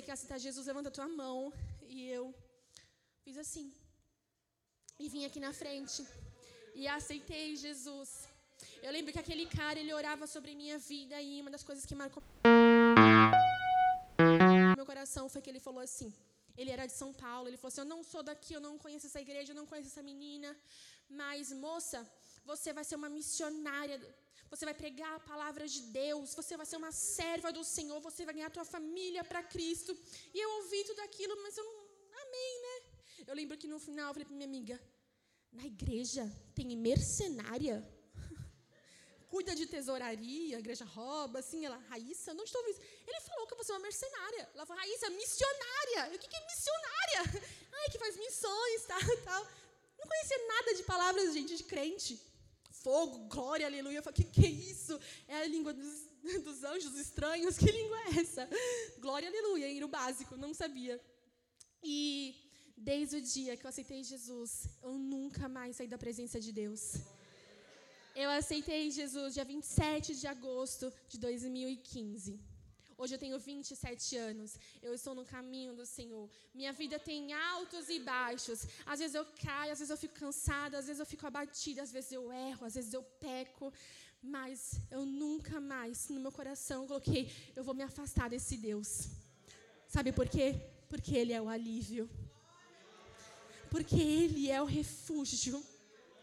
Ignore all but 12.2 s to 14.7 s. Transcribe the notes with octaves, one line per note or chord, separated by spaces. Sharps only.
A#3
A2
F#5
E3
F#3